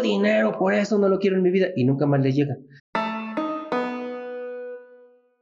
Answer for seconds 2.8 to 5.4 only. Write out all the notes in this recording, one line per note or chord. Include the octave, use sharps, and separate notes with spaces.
A3
D#4
B3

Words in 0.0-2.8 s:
dinero, por eso no lo quiero en mi vida y nunca más le llega.